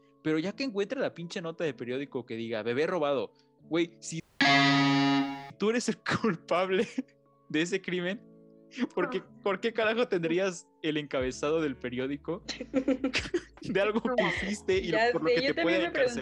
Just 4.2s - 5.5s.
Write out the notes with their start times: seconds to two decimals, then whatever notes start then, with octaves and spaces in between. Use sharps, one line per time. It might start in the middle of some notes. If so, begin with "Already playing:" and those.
4.42 C#4 F5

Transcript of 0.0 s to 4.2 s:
Pero ya que encuentra la pinche nota de periódico que diga, bebé robado, güey, si